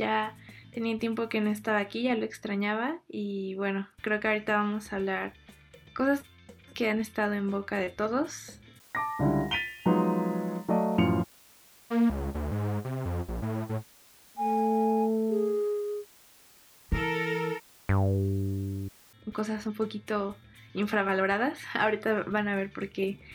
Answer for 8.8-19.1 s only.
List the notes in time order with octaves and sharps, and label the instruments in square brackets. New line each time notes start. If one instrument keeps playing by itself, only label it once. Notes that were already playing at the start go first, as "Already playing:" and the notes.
[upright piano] A5 D6 A#6
C#2 D3 G3 E4
A6 B6 D#7 F7 G7
F3 F#3 G#3 B3 D#4
F#3 A3 D5 D#5 F5 A5
F#2 A2 E3 F3 C#7 F7
[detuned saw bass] A#3
C#2
D2
G#2
C3
F2
A#1
A2
A2
[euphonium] A3 [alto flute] G#5
[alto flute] G#4
[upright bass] E3 [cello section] A4 A#4
[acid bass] G2